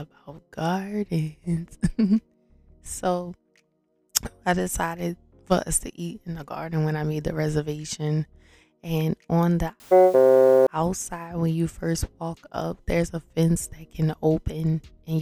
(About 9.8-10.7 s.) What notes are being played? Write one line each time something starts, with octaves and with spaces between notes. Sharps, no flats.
F#3
C3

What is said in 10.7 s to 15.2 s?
outside, when you first walk up, there's a fence that can open, and